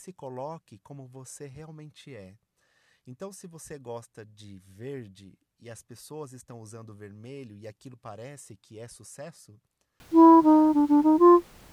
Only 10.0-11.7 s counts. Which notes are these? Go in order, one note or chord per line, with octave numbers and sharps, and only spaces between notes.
E4
D#4
D4
D4
D#4
F4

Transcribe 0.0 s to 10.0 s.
se coloque como você realmente é. Então, se você gosta de verde e as pessoas estão usando vermelho e aquilo parece que é sucesso,